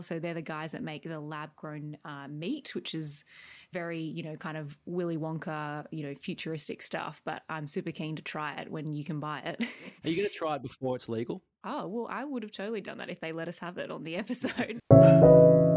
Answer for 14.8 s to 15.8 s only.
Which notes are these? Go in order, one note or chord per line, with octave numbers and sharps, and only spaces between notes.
C#3 E3 C#5 E5
B4 D#5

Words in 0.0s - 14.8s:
So they're the guys that make the lab grown uh, meat, which is very, you know, kind of Willy Wonka, you know, futuristic stuff. But I'm super keen to try it when you can buy it. Are you going to try it before it's legal? Oh, well, I would have totally done that if they let us have it on the episode.